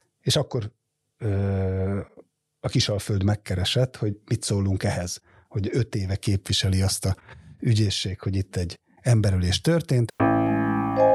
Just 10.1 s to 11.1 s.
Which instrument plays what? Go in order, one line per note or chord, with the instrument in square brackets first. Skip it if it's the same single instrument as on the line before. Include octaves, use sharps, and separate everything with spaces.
[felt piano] A1
[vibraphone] G#3
C5 D#5 G#5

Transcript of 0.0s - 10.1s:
És akkor ö, a Kisalföld megkeresett, hogy mit szólunk ehhez, hogy öt éve képviseli azt a ügyészség, hogy itt egy emberülés történt,